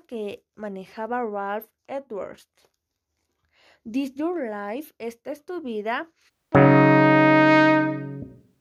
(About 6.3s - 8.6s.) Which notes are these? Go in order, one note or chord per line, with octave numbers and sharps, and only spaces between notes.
C#3 F#3 D#4